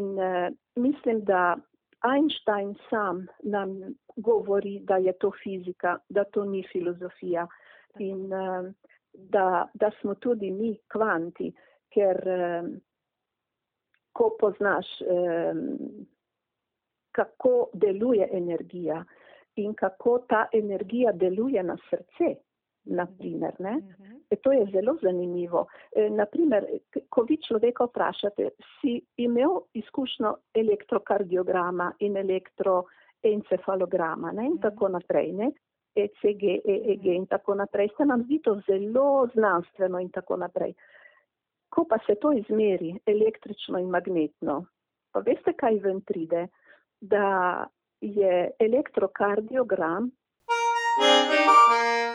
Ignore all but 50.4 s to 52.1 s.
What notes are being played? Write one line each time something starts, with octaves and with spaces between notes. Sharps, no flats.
A#4
A#5
C4 D4 G#4
D4 D#4 G4
A#4 D6
A#3